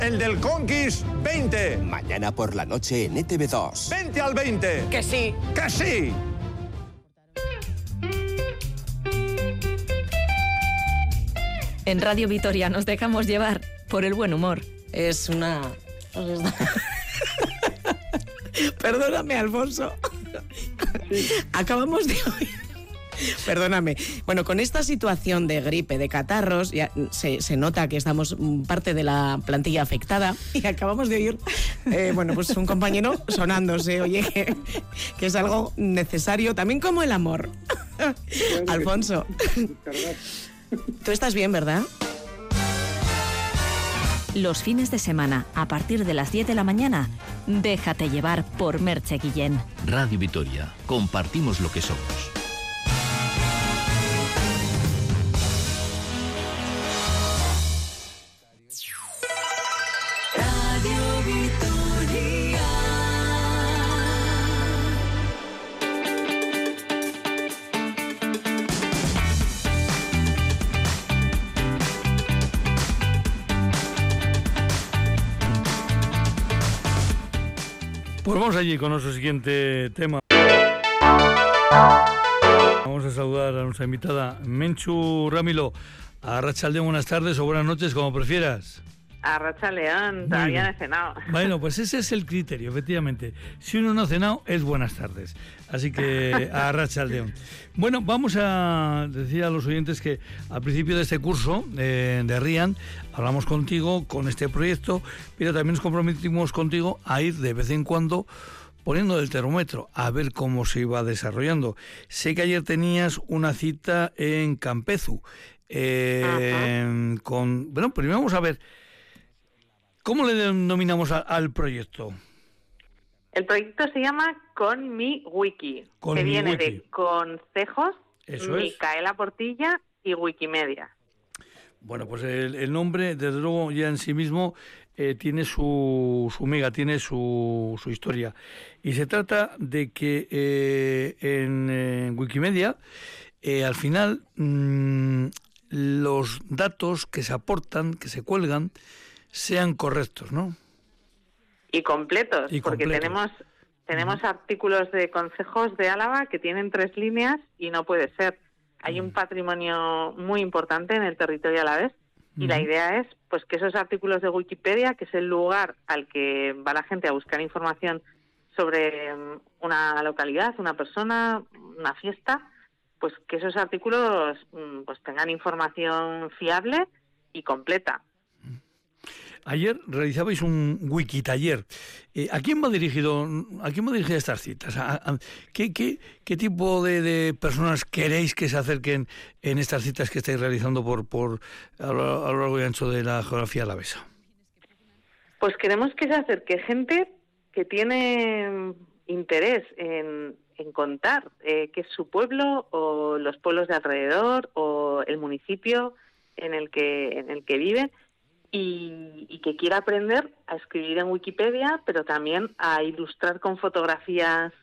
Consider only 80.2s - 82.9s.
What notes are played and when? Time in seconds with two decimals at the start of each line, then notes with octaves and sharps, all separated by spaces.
80.30 F#2 E3 A3 A4 D5
80.49 B4 E5
80.84 A4
81.01 D2 D3 A3 A4
81.19 D5 F#5
81.36 B4 E5
81.54 A4 D5
81.71 D2 D3 A3 B4
81.90 A4
82.06 A4
82.24 B4
82.42 F#2 F#3 A3 A4 D5
82.59 B4 E5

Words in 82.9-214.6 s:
Vamos a saludar a nuestra invitada Menchu Ramilo. A Rachalde, buenas tardes o buenas noches, como prefieras. A Racha León, Muy todavía no he cenado. Bueno, pues ese es el criterio, efectivamente. Si uno no ha cenado, es buenas tardes. Así que a Rachaldeón. Bueno, vamos a decir a los oyentes que al principio de este curso eh, de RIAN hablamos contigo con este proyecto, pero también nos comprometimos contigo a ir de vez en cuando poniendo el termómetro a ver cómo se iba desarrollando. Sé que ayer tenías una cita en Campezu. eh, con bueno primero vamos a ver cómo le denominamos a- al proyecto El proyecto se llama Con mi wiki, Con que mi viene wiki. de consejos, Eso es. Micaela Portilla y Wikimedia. Bueno, pues el, el nombre, desde luego, ya en sí mismo eh, tiene su, su mega, tiene su, su historia. Y se trata de que eh, en, Wikimedia, eh, al final, mm, los datos que se aportan, que se cuelgan, sean correctos, ¿no? Y completos, Y porque completos. tenemos tenemos artículos de consejos de Álava que tienen tres líneas y no puede ser. Hay un patrimonio muy importante en el territorio alavés y la idea es pues que esos artículos de Wikipedia, que es el lugar al que va la gente a buscar información sobre mm, una localidad, una persona, una fiesta, pues que esos artículos mm, pues tengan información fiable y completa. Ayer realizabais un wiki taller. Eh, ¿A quién va dirigido, a quién va dirigida estas citas? ¿A- a- qué, tipo de, personas queréis que se acerquen en estas citas que estáis realizando por, por a lo, a largo y ancho de la geografía alavesa? Pues queremos que se acerque gente que tiene interés en, en contar eh, qué es su pueblo o los pueblos de alrededor o el municipio en el que en el que vive y, y que quiera aprender a escribir en Wikipedia, pero también a ilustrar con fotografías